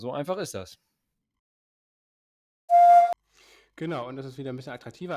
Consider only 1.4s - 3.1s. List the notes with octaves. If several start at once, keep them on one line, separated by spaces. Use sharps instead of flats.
F5